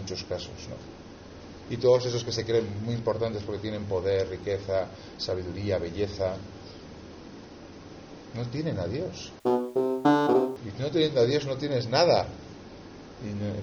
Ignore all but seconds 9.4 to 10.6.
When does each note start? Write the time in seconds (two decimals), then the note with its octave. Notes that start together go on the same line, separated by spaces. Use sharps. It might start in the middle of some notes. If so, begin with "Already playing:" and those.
9.45 B2
9.75 C3
10.05 D3
10.29 B2
10.34 C3